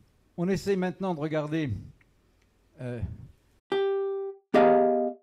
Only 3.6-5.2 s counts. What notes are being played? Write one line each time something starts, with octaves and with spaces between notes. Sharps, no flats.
G4
B3 G4 G#4 D#5 F5